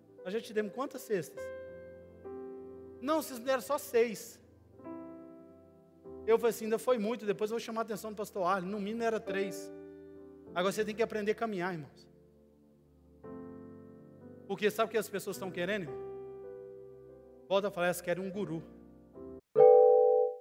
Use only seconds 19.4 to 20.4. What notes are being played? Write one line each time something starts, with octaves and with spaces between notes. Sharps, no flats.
A4 B4 D5 G5